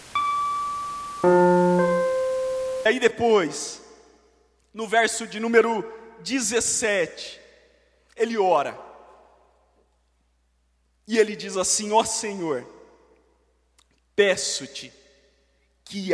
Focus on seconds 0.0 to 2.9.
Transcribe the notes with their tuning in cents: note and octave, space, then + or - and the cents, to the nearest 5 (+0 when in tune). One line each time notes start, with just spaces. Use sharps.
D6 -25
F3 +35
C5 -10